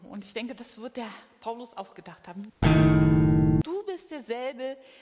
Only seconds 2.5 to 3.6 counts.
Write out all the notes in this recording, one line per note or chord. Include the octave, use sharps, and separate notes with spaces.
F#1 A2 D#3